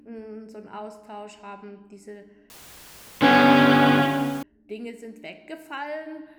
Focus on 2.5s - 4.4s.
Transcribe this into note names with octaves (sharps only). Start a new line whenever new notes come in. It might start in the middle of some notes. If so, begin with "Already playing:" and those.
D3 B3 C#4